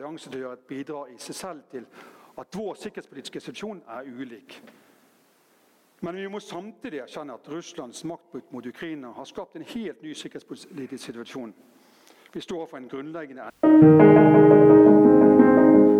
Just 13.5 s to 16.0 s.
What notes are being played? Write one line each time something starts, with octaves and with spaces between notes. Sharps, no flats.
D#4
D#3
G#3
G#3
G#3
G#3
D#4
G#3
C4
G#3
C4
D#4
G#3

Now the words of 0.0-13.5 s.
alliansetilhørighet bidrar i seg selv til at vår sikkerhetspolitiske situasjon er ulik. Men vi må samtidig erkjenne at Russlands maktbruk mot Ukraina har skapt en helt ny sikkerhetspolitisk situasjon. Vi står for en grunnleggende